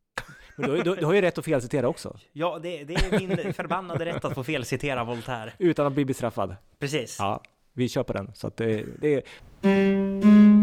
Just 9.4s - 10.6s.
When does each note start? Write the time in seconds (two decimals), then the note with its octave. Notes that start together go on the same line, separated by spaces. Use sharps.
9.64 G3
10.22 G#3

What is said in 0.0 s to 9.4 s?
Men du, du, du, har ju rätt att felcitera också. Ja, det, det är min förbannade rätt att få felcitera Voltaire. Utan att bli bestraffad. Precis. Ja, vi på den. Så det, det är,